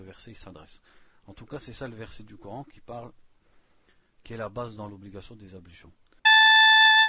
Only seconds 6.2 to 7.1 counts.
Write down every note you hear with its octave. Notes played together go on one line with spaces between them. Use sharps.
A5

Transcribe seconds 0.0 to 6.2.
verset s'adresse. En tout cas, c'est ça le verset du Coran qui parle, qui est la base dans l'obligation des ablutions.